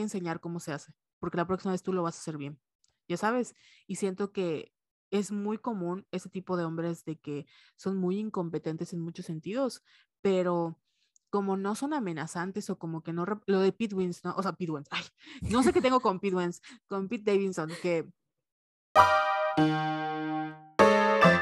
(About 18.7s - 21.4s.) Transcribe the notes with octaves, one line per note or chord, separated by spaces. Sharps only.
D#5 G5 B5 D6 F6
D#3
G#3 A4 C#5 D#5
F2 C5 E5 D6 A6 E7